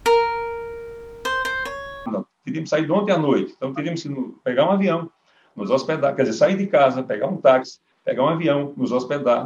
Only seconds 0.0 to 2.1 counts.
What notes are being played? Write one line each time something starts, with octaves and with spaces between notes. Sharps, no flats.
A#4
C5
C5
C#5